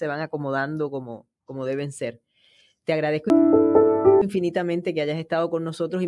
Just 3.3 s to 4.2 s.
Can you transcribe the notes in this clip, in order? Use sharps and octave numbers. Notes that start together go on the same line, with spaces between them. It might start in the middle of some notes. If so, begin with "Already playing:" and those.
Already playing: D4 E4
A4
A4
G4